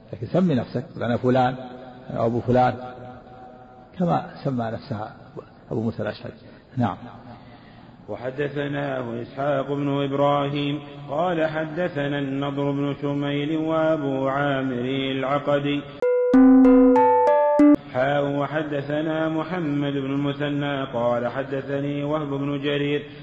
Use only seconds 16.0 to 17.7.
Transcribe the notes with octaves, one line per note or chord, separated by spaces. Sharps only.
B4
C4
B4
A5
D5
D4